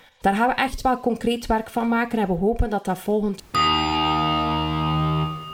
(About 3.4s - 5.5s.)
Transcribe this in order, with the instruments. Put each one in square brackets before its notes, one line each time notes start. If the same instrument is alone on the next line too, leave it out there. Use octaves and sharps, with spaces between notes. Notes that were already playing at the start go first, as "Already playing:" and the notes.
[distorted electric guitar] D#2 [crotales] D#6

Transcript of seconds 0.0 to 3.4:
Daar gaan we echt wel concreet werk van maken en we hopen dat dat volgend